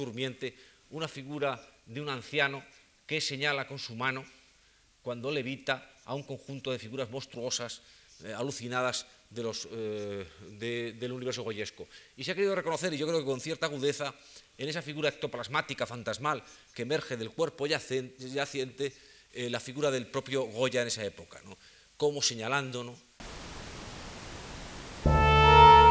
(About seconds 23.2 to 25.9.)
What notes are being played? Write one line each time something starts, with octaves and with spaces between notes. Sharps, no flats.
D2 A4
A#4